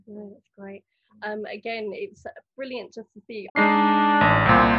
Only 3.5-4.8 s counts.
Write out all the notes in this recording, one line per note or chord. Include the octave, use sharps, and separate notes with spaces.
G#3 D4 D#4 C7
A1
C2 A#2 C4